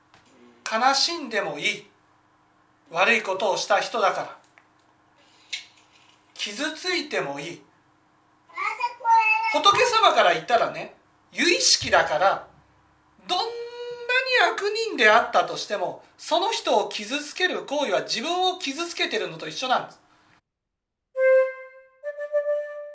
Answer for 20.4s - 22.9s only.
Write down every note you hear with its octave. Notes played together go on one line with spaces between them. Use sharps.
C5
D5
D5
D5
D5